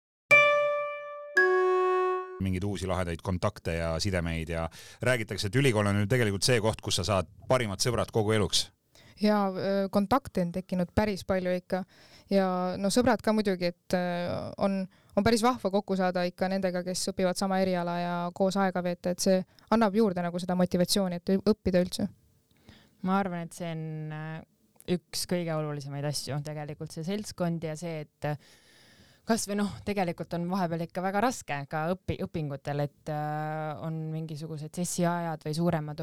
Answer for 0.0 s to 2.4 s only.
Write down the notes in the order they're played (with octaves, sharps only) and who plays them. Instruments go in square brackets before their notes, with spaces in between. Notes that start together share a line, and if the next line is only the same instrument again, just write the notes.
[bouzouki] D5 [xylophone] D7
[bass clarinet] F#4 [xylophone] G#6